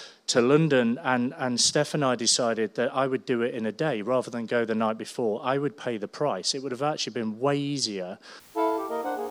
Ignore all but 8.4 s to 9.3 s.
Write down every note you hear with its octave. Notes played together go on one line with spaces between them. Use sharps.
E4 A4 F5 A5
G4
A#3 A#4 D#5
D4 C5 F#5
A#3 G#4